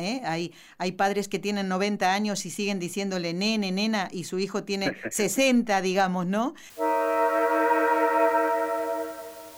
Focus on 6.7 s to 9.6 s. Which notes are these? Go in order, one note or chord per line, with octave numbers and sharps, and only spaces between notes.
D#4 A#4 C#5 E5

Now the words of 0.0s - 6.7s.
¿eh? Hay, hay padres que tienen 90 años y siguen diciéndole nene, nena, y su hijo tiene 60, digamos, ¿no?